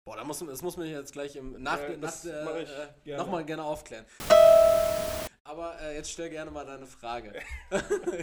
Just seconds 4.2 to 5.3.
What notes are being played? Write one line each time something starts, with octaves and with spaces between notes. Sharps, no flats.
D#5 E5